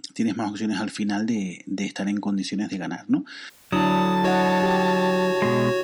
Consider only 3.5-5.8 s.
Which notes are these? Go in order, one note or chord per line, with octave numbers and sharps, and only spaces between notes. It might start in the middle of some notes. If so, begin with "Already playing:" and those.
D3 F#3 D4 E4 A5 D#6
E4 F#4 C#5 D#5 F#5
G4
B2 G#3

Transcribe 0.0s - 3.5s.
tienes más opciones al final de, de, estar en condiciones de ganar, ¿no?